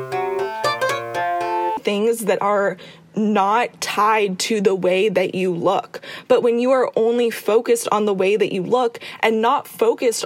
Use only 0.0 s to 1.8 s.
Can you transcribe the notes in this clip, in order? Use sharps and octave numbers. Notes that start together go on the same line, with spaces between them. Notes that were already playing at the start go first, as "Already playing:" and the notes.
Already playing: C3
F#3
A3
A#2 D5
C5
A#2 C#5
F3
A3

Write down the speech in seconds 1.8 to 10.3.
things that are not tied to the way that you look. But when you are only focused on the way that you look and not focused